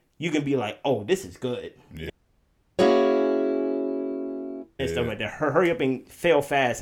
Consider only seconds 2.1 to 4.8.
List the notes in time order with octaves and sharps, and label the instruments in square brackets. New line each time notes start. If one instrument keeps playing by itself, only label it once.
[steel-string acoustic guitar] A#3 C#4 E4 F#4 G#4 C#5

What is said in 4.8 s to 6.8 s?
and stuff like that. Hurry up and fail fast.